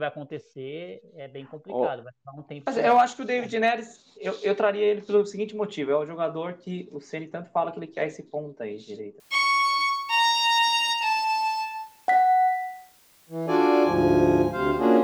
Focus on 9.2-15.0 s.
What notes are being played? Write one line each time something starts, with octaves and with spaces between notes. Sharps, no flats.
C#6
A#5
A5
F#5 B6
E3
D4 F4 F#4 A4 D5 G#5
D2 G#2 F3 G#5
D2 C3 C5 F5
A#3 C#4 D4 F4 F#4 G#4